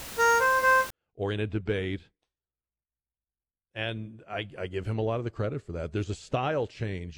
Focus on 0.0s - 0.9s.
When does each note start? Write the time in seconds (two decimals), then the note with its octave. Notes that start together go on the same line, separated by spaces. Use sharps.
0.18 A#4
0.40 C5
0.62 C5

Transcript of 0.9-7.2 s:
or in a debate. And I, I give him a lot of the credit for that. There's a style change.